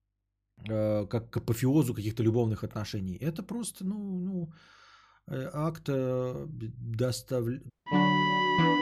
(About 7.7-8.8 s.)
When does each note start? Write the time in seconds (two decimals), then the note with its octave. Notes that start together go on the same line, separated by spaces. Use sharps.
7.91 D3 F#3 D4 F#4 B5
8.58 E3 B3 D4 B4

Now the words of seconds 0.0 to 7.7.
э, как к апофеозу каких-то любовных отношений. Это просто, ну, ну э, акт э, достав...